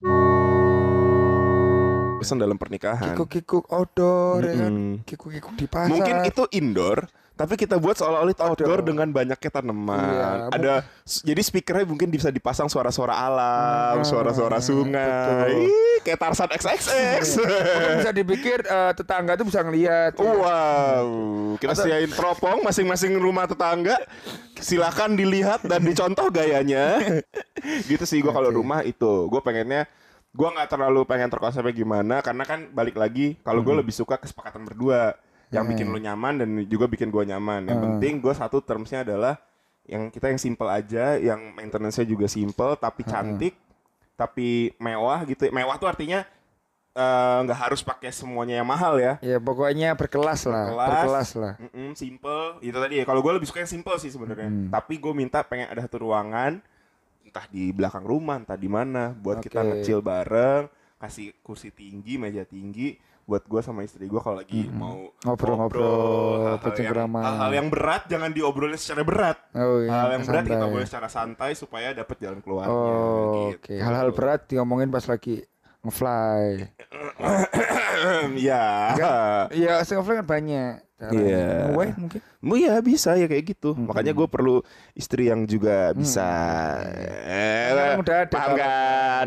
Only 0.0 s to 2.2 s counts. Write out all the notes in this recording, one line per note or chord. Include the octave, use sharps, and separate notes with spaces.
F#2 B2 G3 F#4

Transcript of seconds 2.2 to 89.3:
Bosan dalam pernikahan. Kikuk kikuk outdoor ya kan. Mm-mm. Kikuk kikuk di pasar. Mungkin itu indoor, tapi kita buat seolah-olah itu outdoor Outdoor. dengan banyaknya tanaman. Iya, Ada jadi speakernya mungkin bisa dipasang suara-suara alam, Nah, suara-suara sungai. betul. Ih, kayak Tarsan XXX. Mungkin bisa dipikir eh, tetangga tuh bisa ngelihat. wow, kita sediain teropong masing-masing rumah tetangga. Silakan dilihat dan dicontoh gayanya. gitu sih gua kalau rumah itu. Gue pengennya gua nggak terlalu pengen terkonsepnya gimana karena kan balik lagi kalau gue lebih suka kesepakatan berdua yang Hmm. bikin lo nyaman dan juga bikin gua nyaman. Yang penting gue satu termsnya adalah yang kita yang simple aja, yang maintenance-nya juga simple tapi cantik, tapi mewah gitu. Mewah tuh artinya eh, nggak harus pakai semuanya yang mahal ya. Ya pokoknya berkelas lah, Berkelas. berkelas lah. Mm-mm, simple itu tadi ya. Kalau gue lebih suka yang simple sih sebenarnya. Hmm. Tapi gue minta pengen ada satu ruangan, entah di belakang rumah, entah di mana, buat kita Oke. ngecil bareng, kasih kursi tinggi, meja tinggi, buat gue sama istri gue kalau lagi mau Hmm. Ngobrol-ngobrol, hal-hal yang, yang berat jangan diobrolin secara berat. Oh iya. hal yang berat kita santai. boleh secara santai supaya dapat jalan keluarnya. Oh, gitu. oke. Hal-hal berat diomongin pas lagi ngefly. ya. Iya, saya ngefly kan banyak. Iya. Nge-wave mungkin. Mu ya bisa ya kayak gitu. Makanya gue perlu istri yang juga bisa. Eh, Sekarang udah ada paham kan?